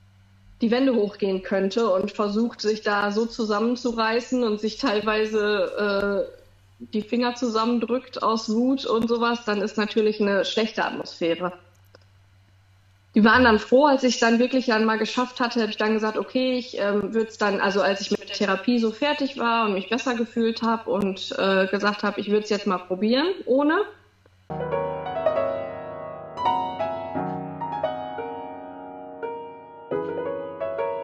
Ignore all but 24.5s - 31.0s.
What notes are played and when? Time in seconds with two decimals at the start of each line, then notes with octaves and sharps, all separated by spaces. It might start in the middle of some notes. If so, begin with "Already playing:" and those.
Already playing: D#2 D#3 F#3 A#4
24.60 B4
24.72 A#4 C#5
25.06 F#5
25.15 E5
25.26 D#5
25.36 C#5 E5
26.37 B5
26.45 F#5 A#5
26.79 E5 G#5
27.15 F#2 D#3 F#3
27.61 A#5
27.72 G#5
27.83 D#5 F#5
28.18 A#4
29.23 A#4
29.91 F#2 E3 G#4 B4
30.08 A#4
30.17 B4
30.25 A#4 C#5
30.60 C#5 E5
30.78 A#4 C#5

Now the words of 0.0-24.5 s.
die Wände hochgehen könnte und versucht, sich da so zusammenzureißen und sich teilweise äh, die Finger zusammendrückt aus Wut und sowas, dann ist natürlich eine schlechte Atmosphäre die waren dann froh, als ich dann wirklich dann mal geschafft hatte, habe ich dann gesagt, okay, ich ähm, würde es dann, also als ich mit der Therapie so fertig war und mich besser gefühlt habe und äh, gesagt habe, ich würde es jetzt mal probieren, ohne,